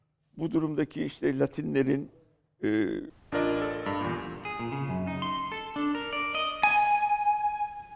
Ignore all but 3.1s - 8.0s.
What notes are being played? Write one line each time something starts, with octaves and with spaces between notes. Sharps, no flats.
A1 D4 F4 A#4 D5 D#5
A4
G2
E2 A#2
G#4
A#2
C#3
F#2
D#4
C6
A4
D4
A#4
D5
D#5
G#5